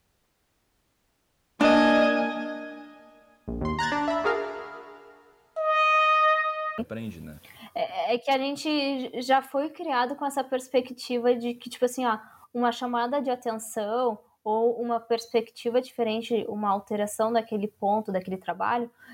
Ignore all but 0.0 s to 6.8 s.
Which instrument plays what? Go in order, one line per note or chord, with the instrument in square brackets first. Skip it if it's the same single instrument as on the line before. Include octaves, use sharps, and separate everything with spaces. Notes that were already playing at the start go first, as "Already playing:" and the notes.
[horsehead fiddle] A#3 G#5 [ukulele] D4 [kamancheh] D#5
[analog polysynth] A#1
D#2 C6
A#5 F#6 G#6 A6
D4
E5 B5
F#4 G#4 A#4 F5
[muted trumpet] D#5